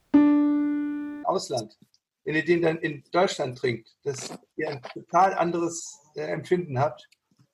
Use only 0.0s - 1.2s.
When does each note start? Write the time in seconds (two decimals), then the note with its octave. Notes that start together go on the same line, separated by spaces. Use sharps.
0.14 D4